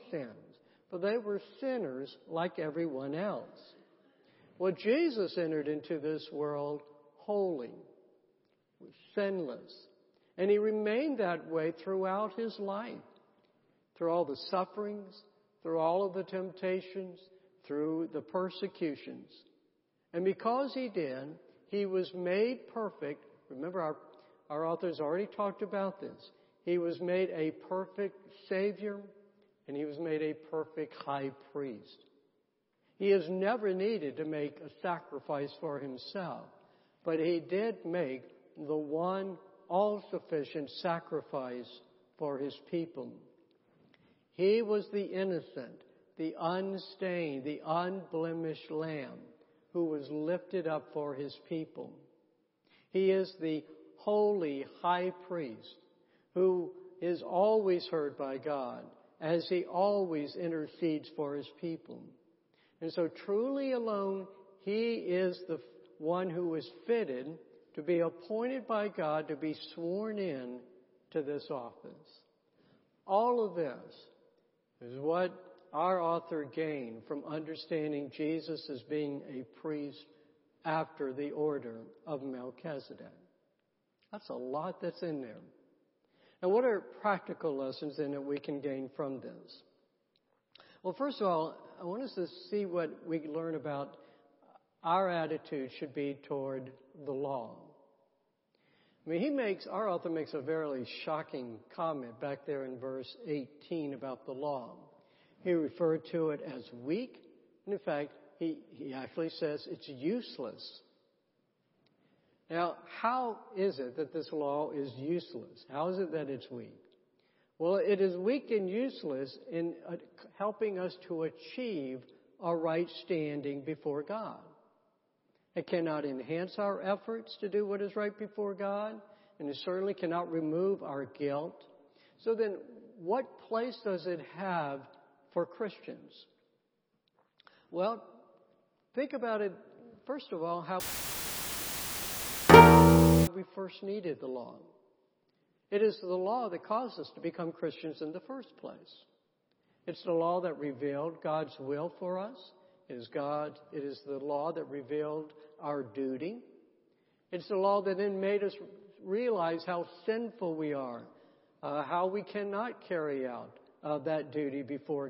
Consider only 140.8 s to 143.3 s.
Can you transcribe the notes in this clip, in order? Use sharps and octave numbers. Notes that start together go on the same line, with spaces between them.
E2 A#4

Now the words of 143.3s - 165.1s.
we first needed the law. It is the law that caused us to become Christians in the first place. It's the law that revealed God's will for us. It is God, it is the law that revealed our duty. It's the law that then made us realize how sinful we are, uh, how we cannot carry out uh, that duty before